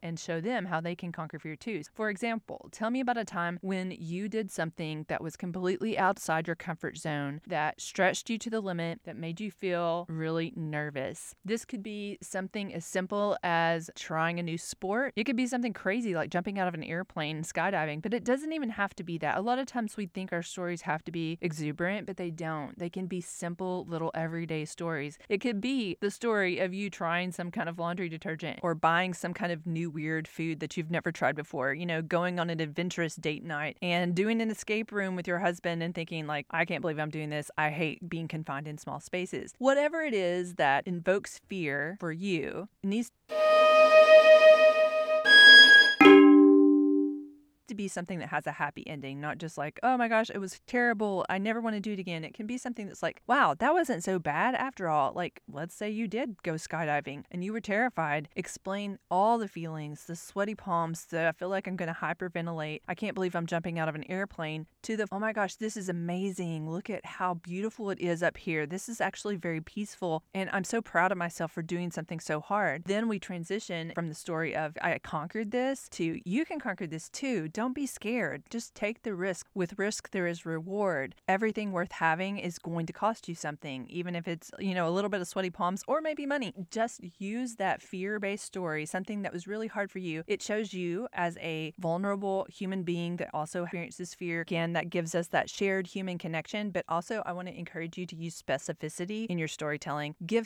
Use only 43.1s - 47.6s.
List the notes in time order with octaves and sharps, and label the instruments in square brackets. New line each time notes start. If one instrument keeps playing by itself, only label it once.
[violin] D#5
G#6
[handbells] D4 G4